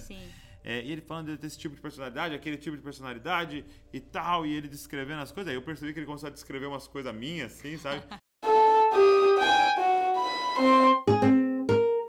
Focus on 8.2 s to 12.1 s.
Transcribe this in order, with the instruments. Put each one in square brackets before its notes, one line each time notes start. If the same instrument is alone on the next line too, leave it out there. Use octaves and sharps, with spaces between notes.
[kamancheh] A4
G4 D#6
G5 G#5
F#4
B5
C4 C6
[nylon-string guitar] G#4
C4
A#4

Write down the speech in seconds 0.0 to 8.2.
Sim. É, e ele falando desse tipo de personalidade, aquele tipo de personalidade e tal, e ele descrevendo as coisas. Aí eu percebi que ele começou a descrever umas coisas minhas, assim, sabe?